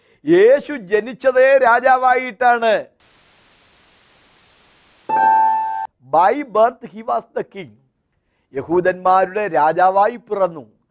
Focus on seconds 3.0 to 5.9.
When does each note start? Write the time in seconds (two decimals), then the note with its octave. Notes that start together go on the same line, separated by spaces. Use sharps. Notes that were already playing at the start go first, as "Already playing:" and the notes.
5.09 A5
5.16 G5
5.23 A5